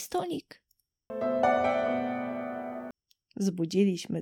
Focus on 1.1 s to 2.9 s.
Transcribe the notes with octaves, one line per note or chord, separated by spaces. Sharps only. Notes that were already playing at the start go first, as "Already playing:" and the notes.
Already playing: B2 A3 A4 C5
B2 C5 E5
D5 F#5
A3
E5 G5
B2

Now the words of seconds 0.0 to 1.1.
stolik?